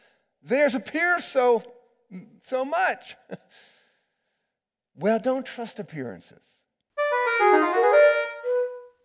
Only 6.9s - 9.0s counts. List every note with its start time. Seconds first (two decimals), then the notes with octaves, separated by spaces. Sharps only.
6.98 D5
7.12 B4
7.26 A#4
7.40 F#4 G#4
7.53 D#4
7.62 F4
7.72 F#4 A#4
7.82 G#4 B4
7.92 A#4 D5
8.44 B4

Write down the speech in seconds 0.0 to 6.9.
Theirs appears so so much. Well, don't trust appearances.